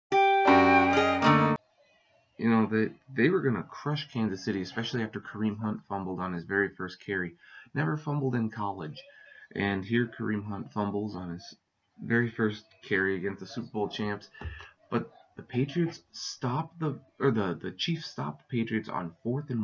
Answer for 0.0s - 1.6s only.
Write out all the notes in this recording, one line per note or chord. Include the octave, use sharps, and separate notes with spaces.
G4 G5
F#2 D4 F#4
C#4 G#4 D#5
D3 A3 A#3 D#4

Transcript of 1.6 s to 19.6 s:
you know that they were going to crush Kansas City, especially after Kareem Hunt fumbled on his very first carry. Never fumbled in college, and here Kareem Hunt fumbles on his very first carry against the Super Bowl champs. But the Patriots stopped the or the the Chiefs stopped the Patriots on fourth and